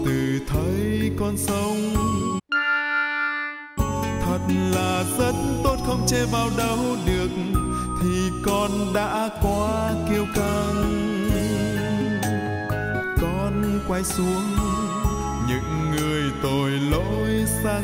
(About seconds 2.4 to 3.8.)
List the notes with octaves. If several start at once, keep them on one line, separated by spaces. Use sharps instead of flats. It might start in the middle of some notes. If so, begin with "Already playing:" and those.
D4 F6